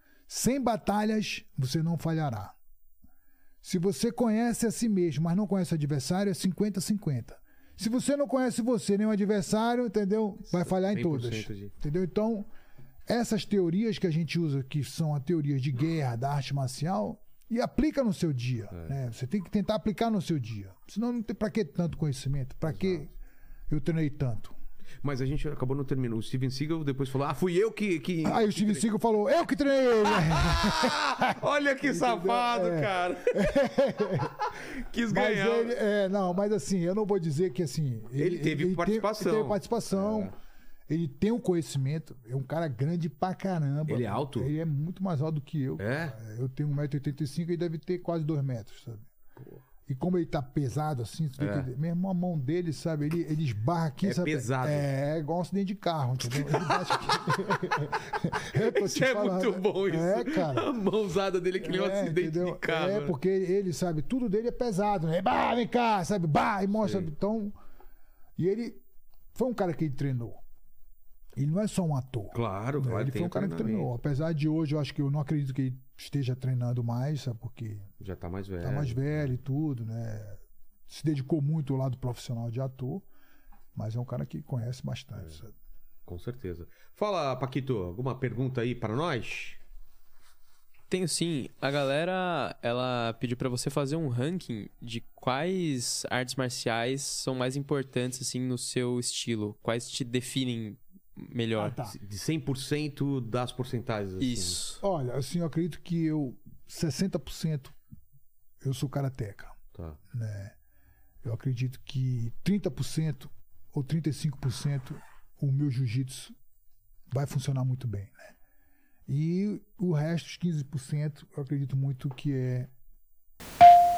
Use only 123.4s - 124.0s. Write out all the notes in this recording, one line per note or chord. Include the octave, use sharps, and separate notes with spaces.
F5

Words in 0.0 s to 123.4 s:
sem batalhas você não falhará. Se você conhece a si mesmo, mas não conhece o adversário, é 50-50. Se você não conhece você nem o adversário, entendeu? Vai falhar em 100% todas. de- Entendeu? Então, essas teorias que a gente usa, que são a teorias de guerra, da arte marcial, e aplica no seu dia. É. Né? Você tem que tentar aplicar no seu dia. Senão não tem pra que tanto conhecimento? Pra que eu treinei tanto? Mas a gente acabou não terminando. O Steven Seagal depois falou: Ah, fui eu que. que... Aí o Steven Seagal falou, eu que treinei ele. Olha que safado, É. cara. Quis ganhar. ele, é, não, mas assim, eu não vou dizer que assim. Ele teve participação. Tem, ele teve participação. Ele tem um conhecimento. É um cara grande pra caramba. Ele é alto? Ele é muito mais alto do que eu. É? Eu tenho 1,85m e ele deve ter quase 2 metros, sabe? E como ele tá pesado assim, você É. que... mesmo a mão dele, sabe? Ele, ele esbarra aqui, É sabe? pesado. É, é igual um acidente de carro, entendeu? Ele bate aqui. Te Isso é falando. muito bom, isso. É, cara. A mãozada dele que nem um É, acidente entendeu? de carro. É, porque ele, sabe, tudo dele é pesado, né? Bah, vem cá, sabe? Bah, e mostra. Então. E ele foi um cara que ele treinou. Ele não é só um ator. Claro, né? claro. ele foi um cara que treinou. Apesar de hoje, eu acho que eu não acredito que ele esteja treinando mais, sabe? Porque Já tá mais velho. tá mais velho e tudo, né? Se dedicou muito ao lado profissional de ator. Mas é um cara que conhece bastante, sabe? Com certeza. Fala, Paquito, alguma pergunta aí para nós? Tenho sim. A galera, ela pediu pra você fazer um ranking de quais artes marciais são mais importantes, assim, no seu estilo. Quais te definem melhor. Ah, tá. De 100% das porcentagens. assim. Isso. Olha, assim, eu acredito que eu. 60% eu sou karateca. Tá. né? Eu acredito que 30% ou 35% o meu jiu-jitsu vai funcionar muito bem, né? E o resto, os 15%, eu acredito muito que é